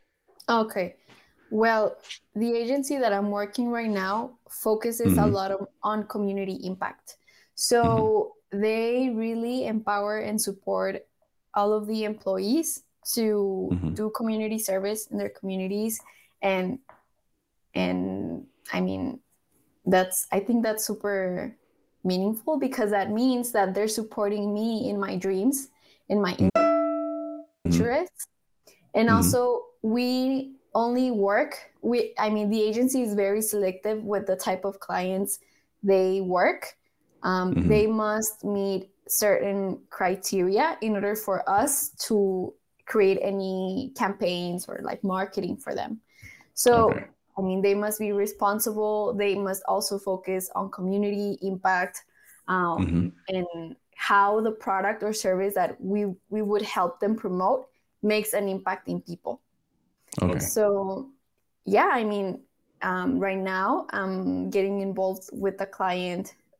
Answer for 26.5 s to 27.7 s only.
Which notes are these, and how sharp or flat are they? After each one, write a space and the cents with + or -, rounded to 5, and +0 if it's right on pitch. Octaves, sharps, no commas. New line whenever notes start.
D4 +40 E5 +15